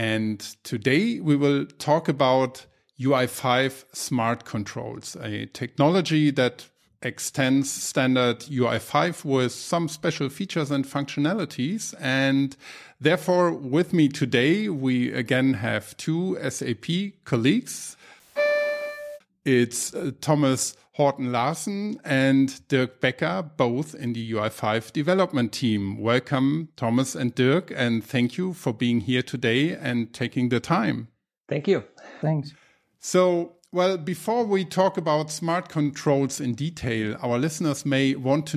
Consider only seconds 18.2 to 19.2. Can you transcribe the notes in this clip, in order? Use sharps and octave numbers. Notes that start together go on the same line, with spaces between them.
D5